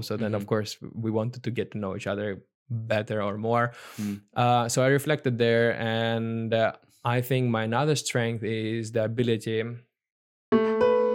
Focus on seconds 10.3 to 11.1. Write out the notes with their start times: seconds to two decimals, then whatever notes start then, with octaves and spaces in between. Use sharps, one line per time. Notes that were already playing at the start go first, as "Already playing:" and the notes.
10.52 A3
10.81 B4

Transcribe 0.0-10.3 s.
So then of Mhm. course we wanted to get to know each other better or more Mm. uh, so i reflected there and uh, i think my another strength is the ability